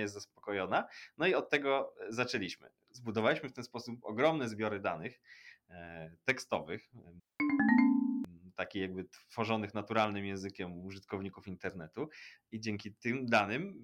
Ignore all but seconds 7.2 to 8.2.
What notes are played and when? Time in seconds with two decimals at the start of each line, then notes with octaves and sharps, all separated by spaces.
7.40 D4
7.50 C#4
7.60 A3
7.69 B3
7.78 C#4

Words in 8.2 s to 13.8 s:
takie jakby tworzonych naturalnym językiem użytkowników internetu i dzięki tym danym